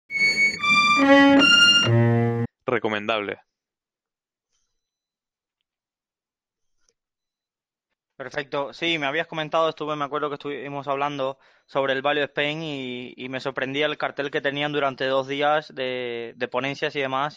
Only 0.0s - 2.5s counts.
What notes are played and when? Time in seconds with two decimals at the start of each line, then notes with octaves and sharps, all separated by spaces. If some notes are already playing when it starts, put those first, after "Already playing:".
0.16 C#7
0.63 D6
1.03 C#4
1.41 F6
1.89 A#2